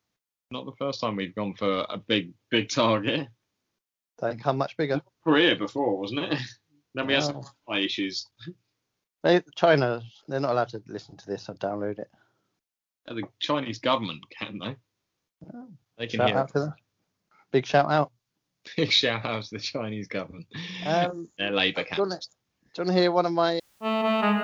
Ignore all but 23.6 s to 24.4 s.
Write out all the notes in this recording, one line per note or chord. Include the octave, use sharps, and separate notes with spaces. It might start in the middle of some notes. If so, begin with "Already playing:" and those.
A3
A3
G#3